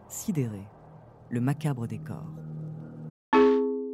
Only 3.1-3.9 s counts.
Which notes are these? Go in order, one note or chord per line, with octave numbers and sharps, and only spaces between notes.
C4 E4 G#4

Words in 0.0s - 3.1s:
sidéré, le macabre décor.